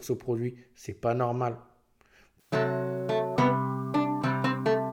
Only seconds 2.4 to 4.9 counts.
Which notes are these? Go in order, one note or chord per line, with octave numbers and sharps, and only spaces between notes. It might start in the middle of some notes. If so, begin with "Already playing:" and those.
C3 F#3 A3
A3
C3 G3 B3
D4
C3 G3 C4
C4
A3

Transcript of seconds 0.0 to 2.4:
ce produit. C'est pas normal. Vous